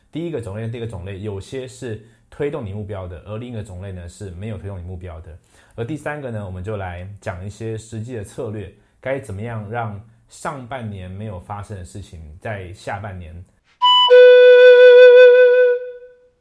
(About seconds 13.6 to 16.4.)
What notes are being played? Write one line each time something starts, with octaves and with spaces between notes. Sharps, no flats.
B5
B4